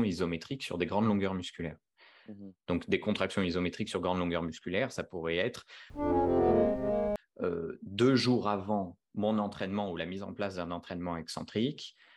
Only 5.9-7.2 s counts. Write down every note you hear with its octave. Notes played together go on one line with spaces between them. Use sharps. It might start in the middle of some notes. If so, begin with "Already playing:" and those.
F2 D4
C#4
C3 C4
B3
A3
G#3 A#3
G#3
A#3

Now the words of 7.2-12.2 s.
euh, deux jours avant mon entraînement ou la mise en place d'un entraînement excentrique,